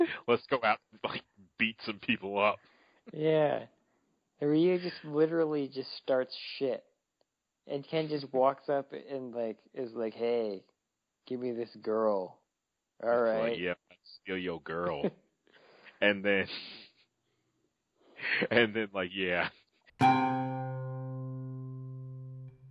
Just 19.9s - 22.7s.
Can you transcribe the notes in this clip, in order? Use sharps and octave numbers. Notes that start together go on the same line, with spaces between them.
C3 G5 G#5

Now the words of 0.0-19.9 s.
let's go out and like beat some people up. yeah, Ryu just literally just starts shit, and Ken just walks up and like is like, "Hey, give me this girl," All It's right. Like, yeah, steal your girl. and then, and then like, yeah,